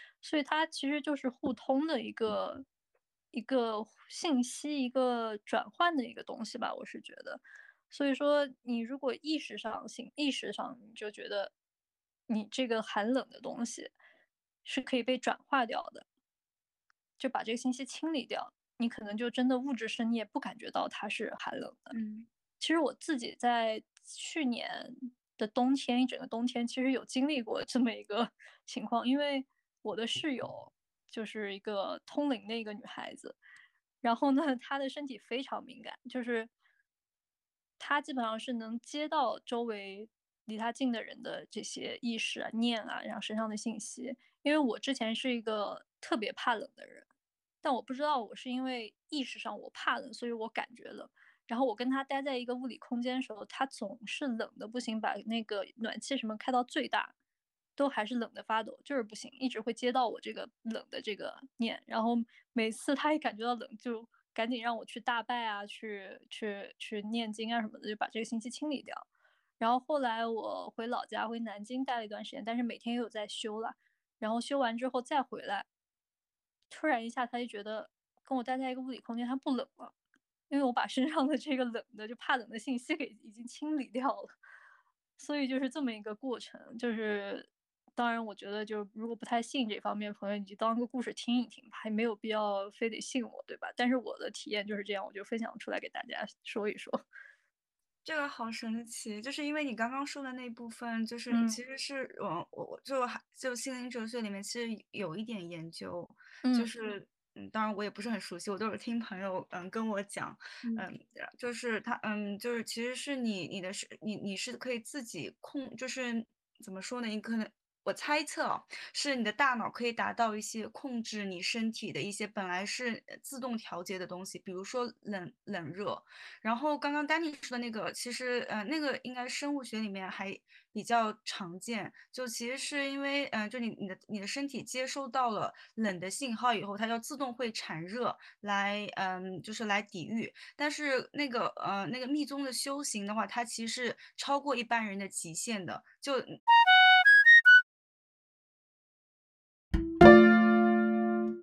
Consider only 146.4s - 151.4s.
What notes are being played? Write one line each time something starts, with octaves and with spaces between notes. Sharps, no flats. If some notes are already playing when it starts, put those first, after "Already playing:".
A#5
F#5
G#6
A#6
F#6
E4
F3 A3 F4 D5